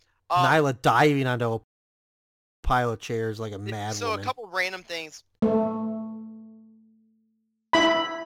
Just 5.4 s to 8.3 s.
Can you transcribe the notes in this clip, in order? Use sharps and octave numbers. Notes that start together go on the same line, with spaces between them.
A3
E4 B5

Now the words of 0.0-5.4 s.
Nyla diving onto a pile of chairs like a mad so woman. a couple random things.